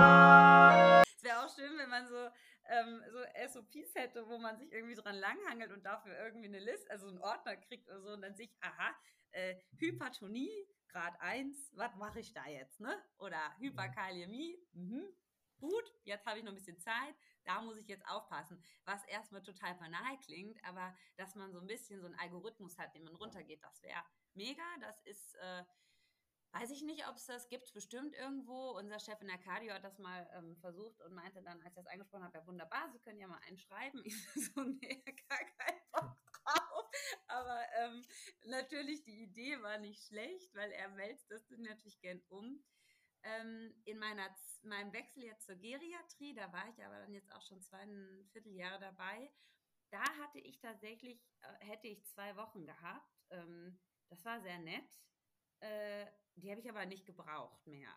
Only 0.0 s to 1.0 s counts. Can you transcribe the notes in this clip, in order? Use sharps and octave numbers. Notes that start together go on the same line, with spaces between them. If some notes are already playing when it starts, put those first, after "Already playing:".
Already playing: F3 C#4 F4 G#4 C#5 F5
A#3 D#4 C#5 F5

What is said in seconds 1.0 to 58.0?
Es wäre auch schön, wenn man so, ähm, so SOPs hätte, wo man sich irgendwie dran langhangelt und dafür irgendwie eine Liste, also einen Ordner kriegt oder so und dann sich, aha, äh, Hypertonie, Grad 1, was mache ich da jetzt, ne? Oder Hyperkaliämie, mhm. gut, jetzt habe ich noch ein bisschen Zeit, da muss ich jetzt aufpassen. Was erstmal total banal klingt, aber dass man so ein bisschen so einen Algorithmus hat, den man runtergeht, das wäre mega. Das ist, äh, weiß ich nicht, ob es das gibt, bestimmt irgendwo. Unser Chef in der Cardio hat das mal ähm, versucht und meinte dann, als ich das angesprochen habe, ja wunderbar, Sie können ja mal einen schreiben. Ich so, nee, gar keinen Bock drauf. Aber ähm, natürlich, die Idee war nicht schlecht, weil er wälzt das natürlich gern um ähm, in meiner, meinem Wechsel jetzt zur Geriatrie, da war ich aber dann jetzt auch schon zweieinviertel Jahre dabei, da hatte ich tatsächlich, äh, hätte ich zwei Wochen gehabt. Ähm, das war sehr nett. Die habe ich aber nicht gebraucht mehr.